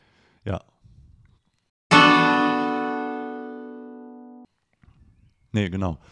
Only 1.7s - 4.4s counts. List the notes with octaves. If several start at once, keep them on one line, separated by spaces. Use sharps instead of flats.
B3 D4 F#4 A4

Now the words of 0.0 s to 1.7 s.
Ja.